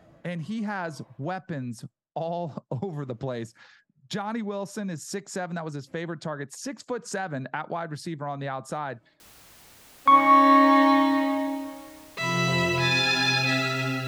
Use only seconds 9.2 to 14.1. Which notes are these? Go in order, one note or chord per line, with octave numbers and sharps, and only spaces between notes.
C#4 D#4 C#6
F2 C3 F3 E5 B5
C3 G#5 E6 F6 A6
E5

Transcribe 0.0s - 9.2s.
And he has weapons all over the place. Johnny Wilson is six seven. That was his favorite target. Six foot seven at wide receiver on the outside.